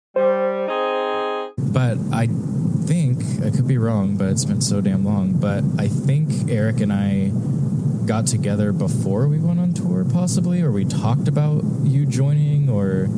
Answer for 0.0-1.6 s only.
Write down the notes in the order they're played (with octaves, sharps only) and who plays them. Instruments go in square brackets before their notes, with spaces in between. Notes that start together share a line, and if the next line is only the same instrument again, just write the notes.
[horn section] G3 [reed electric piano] C5
[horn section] C4 D#4 G#4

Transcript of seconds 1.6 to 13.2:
But I I could be wrong, but it's been so damn long. But I think Eric and I got together before we went on tour, possibly, or we talked about you joining, or